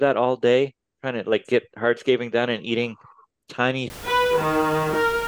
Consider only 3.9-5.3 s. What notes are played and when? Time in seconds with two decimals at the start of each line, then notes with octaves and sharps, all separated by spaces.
4.07 B4
4.38 D#3
4.95 A#4